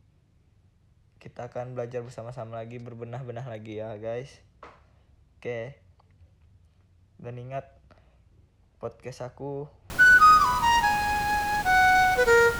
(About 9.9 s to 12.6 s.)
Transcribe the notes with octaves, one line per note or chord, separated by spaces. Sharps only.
F#6
D#6
D6
B5
A#5
G#5
F#5
B4
A#4